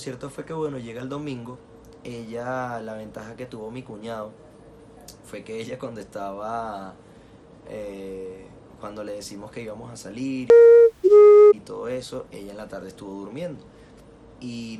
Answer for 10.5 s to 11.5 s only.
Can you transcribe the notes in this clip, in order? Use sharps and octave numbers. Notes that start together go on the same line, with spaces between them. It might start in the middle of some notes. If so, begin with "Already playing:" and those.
Already playing: A#4
F#4
G#4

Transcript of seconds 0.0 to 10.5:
cierto fue que, bueno, llega el domingo, ella, la ventaja que tuvo mi cuñado, fue que ella cuando estaba, eh, cuando le decimos que íbamos a salir